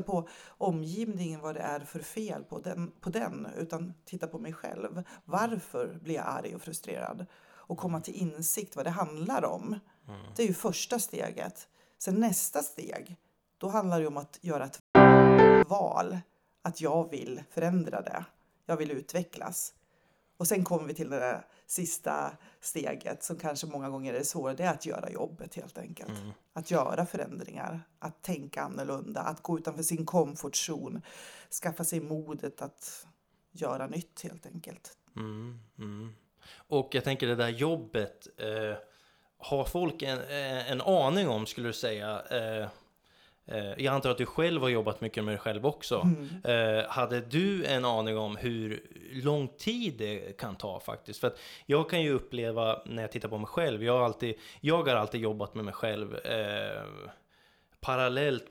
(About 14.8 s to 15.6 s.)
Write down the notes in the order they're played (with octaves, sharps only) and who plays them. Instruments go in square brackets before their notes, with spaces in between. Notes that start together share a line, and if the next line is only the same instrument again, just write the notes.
[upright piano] C2 C3 G3 G4
A4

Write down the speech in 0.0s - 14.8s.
på omgivningen, vad det är för fel på den, på den utan titta på mig själv. Varför blir jag arg och frustrerad? Och komma till insikt vad det handlar om. Mm. Det är ju första steget. Sen nästa steg, då handlar det om att göra ett